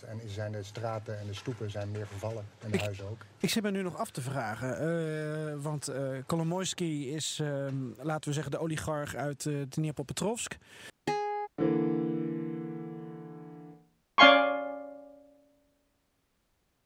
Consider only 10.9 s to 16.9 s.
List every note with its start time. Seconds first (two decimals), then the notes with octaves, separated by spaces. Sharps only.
11.07 G#4
11.58 D3 E3 A#3
14.18 C#4 D5 F5 G#5 C6 C#6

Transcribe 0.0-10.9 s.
En zijn de straten en de stoepen zijn meer vervallen. En de ik, huizen ook. Ik zit me nu nog af te vragen. Uh, want Kolomoisky is, ehm, laten we zeggen, de oligarch uit uh, Dnipropetrovsk.